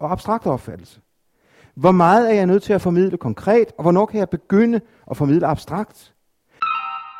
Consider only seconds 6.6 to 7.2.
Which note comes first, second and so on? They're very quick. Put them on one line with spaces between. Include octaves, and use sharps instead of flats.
E6 D#6 C6 A#5 G5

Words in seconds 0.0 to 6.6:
og abstrakt opfattelse. Hvor meget er jeg nødt til at formidle konkret, og hvornår kan jeg begynde at formidle abstrakt?